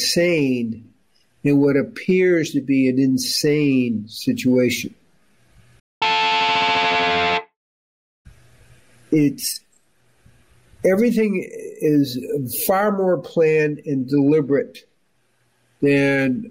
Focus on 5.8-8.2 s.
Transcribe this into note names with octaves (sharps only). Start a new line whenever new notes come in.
F4 A4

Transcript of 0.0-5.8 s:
sane in what appears to be an insane situation.